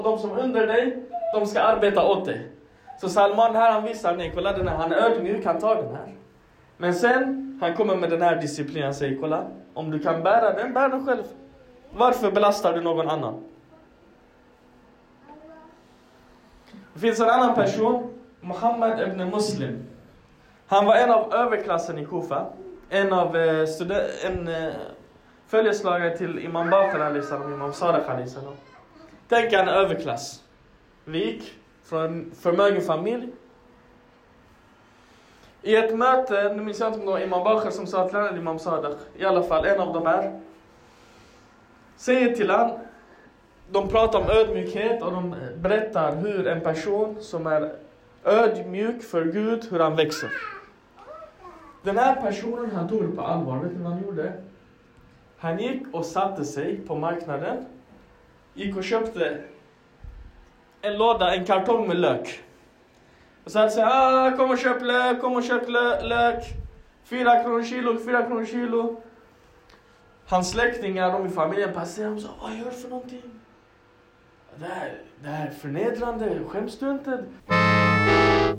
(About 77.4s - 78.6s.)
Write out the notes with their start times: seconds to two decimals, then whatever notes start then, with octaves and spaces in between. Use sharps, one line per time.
77.51 G#2 F3 A4 C5 D#5
78.07 D1 E3 G4 G#4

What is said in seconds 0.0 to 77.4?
de som är under dig, de ska arbeta åt dig. Så Salman här han visar, nej kolla den här, han är ödmjuk, han tar den här. Men sen, han kommer med den här disciplinen, han säger kolla, om du kan bära den, bär den själv. Varför belastar du någon annan? Det finns en annan person, Muhammad ibn Muslim. Han var en av överklassen i Kufa en av eh, en eh, följeslagare till Imam Bakr och Imam Sadiq Ali salam. Tänk en överklass. Rik, från en förmögen familj. I ett möte, nu minns jag inte om det var Imam Bakr som sa till honom, Imam Sadiq, i alla fall en av de här. Säger till honom, de pratar om ödmjukhet och de berättar hur en person som är ödmjuk för Gud, hur han växer. Den här personen han tog det på allvar. Vet ni vad han gjorde? Han gick och satte sig på marknaden. Gick och köpte en låda, en kartong med lök. Och sen så ah, kom och köp lök, kom och köp lök. Fyra kronor kilo, fyra kronor kilo. Hans släktingar, de i familjen passerade och sa, vad gör du för någonting? Det här, det här är förnedrande, skäms du inte?